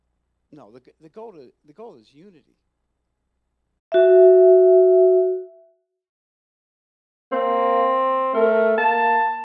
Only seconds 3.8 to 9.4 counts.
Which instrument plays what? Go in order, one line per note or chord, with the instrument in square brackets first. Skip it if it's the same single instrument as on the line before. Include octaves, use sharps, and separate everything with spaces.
[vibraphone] F#4 E5
[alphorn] A#3 [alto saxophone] C4
[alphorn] A3 [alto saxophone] A#4
[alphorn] A#3 [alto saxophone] A5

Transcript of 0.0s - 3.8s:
No, the, the, goal to, the goal is unity.